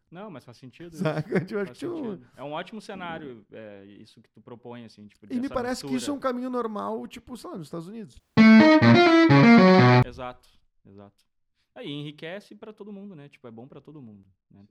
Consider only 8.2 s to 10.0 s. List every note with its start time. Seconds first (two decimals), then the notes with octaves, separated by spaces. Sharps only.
8.38 A3
8.60 D#4
8.82 A#2
8.95 F4
9.06 E4
9.30 C#3
9.43 A#3
9.58 F#3
9.78 B2